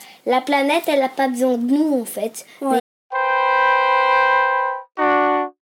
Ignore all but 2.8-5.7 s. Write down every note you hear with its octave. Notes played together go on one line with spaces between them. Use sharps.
B4 C5 G5 B5
D4 F#4